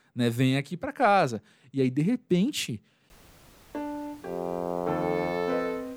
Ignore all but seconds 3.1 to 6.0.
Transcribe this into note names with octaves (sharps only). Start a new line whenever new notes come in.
D4
F2 G4
D#2 A4
C4 B4 D#5